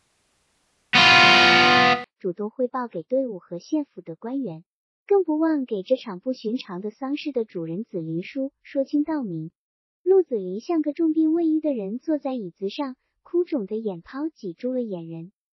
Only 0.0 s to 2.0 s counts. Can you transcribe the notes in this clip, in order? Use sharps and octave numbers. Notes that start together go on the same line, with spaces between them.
B3 F4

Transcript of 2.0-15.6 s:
主动汇报给队伍和县府的官员，更不忘给这场不寻常的丧事的主人子林叔说清道明。陆子霖像个重病未愈的人，坐在椅子上，哭肿的眼泡挤住了眼人，